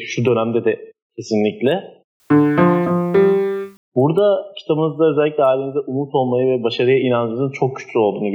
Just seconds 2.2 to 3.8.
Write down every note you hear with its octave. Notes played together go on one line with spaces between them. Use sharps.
D3
F3
F3
G3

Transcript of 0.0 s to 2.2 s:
Şu dönemde de kesinlikle.